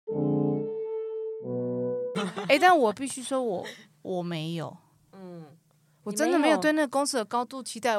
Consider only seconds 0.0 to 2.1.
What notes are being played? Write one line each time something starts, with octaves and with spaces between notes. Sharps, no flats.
F2 D3 G#3 A4
B2 F#3 A3 B4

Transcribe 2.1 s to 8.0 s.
哎，但我必须说我我没有，嗯，我真的没有对那个公司有高度期待。